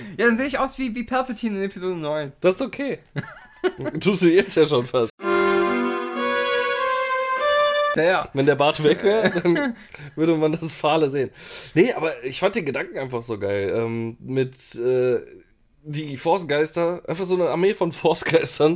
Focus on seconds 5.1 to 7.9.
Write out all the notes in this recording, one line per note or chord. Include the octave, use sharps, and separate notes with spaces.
G3 F4
B3
B4 C#5
C5
D5